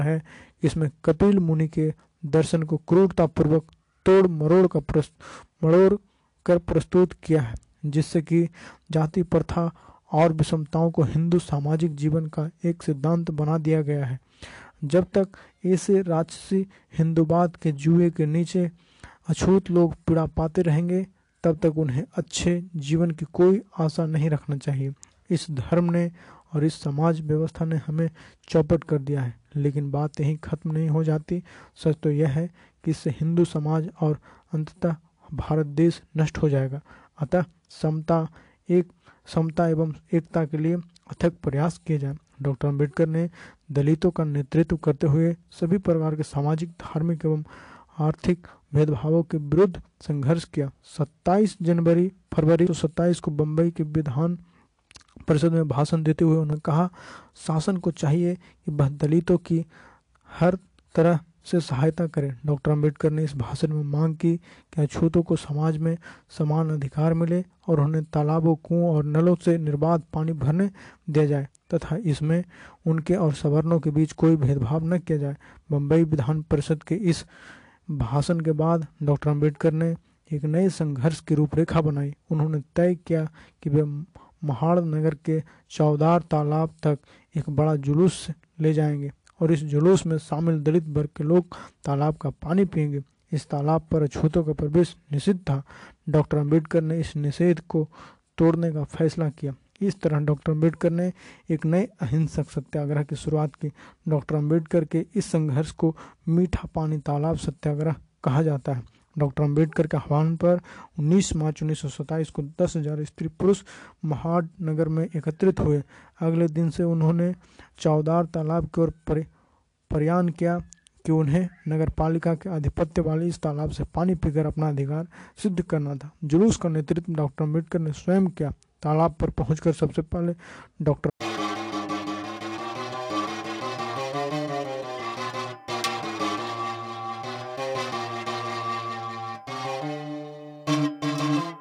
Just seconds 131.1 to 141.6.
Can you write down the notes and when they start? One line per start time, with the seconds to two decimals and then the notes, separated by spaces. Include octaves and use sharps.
131.20 G#2
131.37 G2
131.55 G#2
131.72 G2
131.89 G2
132.07 G2
132.24 G#2
132.41 G#2
132.58 A2
132.75 A#2
132.92 B2
133.10 G2
133.27 G#2
133.44 G#2
133.61 A#2
133.78 A2
133.96 C3
134.13 C#3
134.30 D3
134.48 C#3
134.65 C3
134.82 B2
134.99 A2
135.17 A#2
135.33 A#2
135.68 A2
135.85 A2
136.03 G#2
136.19 G2
136.37 A2
137.23 A#2
137.40 B2
137.57 C3
137.75 A#2
137.92 A2
138.26 A2
139.47 B2
139.65 C3
139.81 D3
140.67 C#3
141.02 C#3
141.19 C#3
141.36 E3